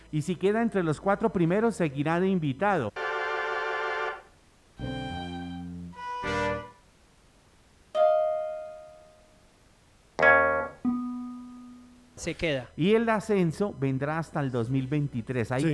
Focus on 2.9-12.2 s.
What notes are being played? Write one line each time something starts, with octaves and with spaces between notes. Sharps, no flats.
F#4 G4 A4 C5 D5 F5
B1 D3 C4 G5
F2
B4
D#1 G2 G3 A#3 D4
D#5 F5
D#2 C#4
B3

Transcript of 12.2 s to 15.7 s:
Se queda. Y el ascenso vendrá hasta el 2023. Hay Sí.